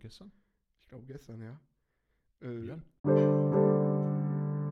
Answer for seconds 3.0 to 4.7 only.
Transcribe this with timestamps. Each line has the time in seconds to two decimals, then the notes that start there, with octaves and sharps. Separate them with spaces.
3.04 D3 G3 D4 A4 C5
3.52 D3 G3 D4 A4 C5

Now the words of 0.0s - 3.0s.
Gestern? Ich glaube gestern, ja. Äh, Jan?